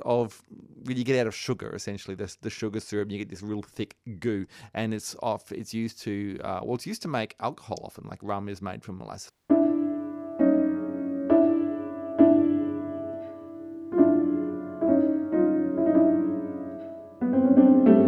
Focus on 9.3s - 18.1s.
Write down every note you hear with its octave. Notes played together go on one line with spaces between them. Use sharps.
D4 E4
C#4 D#4
D4 E4
D4 E4
F4
D4 E4
E4
C#4 D#4
D#4 F4
E4
D#4
D4 E4
B3
C4
C#4
C4 D4
G3 A3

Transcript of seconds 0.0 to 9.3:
of what you get out of sugar, essentially. The, the sugar syrup, you get this real thick goo, and it's off. It's used to uh, well, it's used to make alcohol often, like rum is made from molasses,